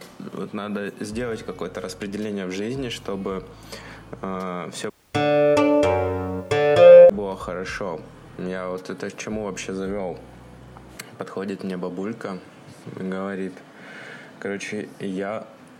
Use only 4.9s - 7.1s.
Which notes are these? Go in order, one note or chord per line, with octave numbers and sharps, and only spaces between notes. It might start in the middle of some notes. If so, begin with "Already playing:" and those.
D3
D4
F#2
D3
F3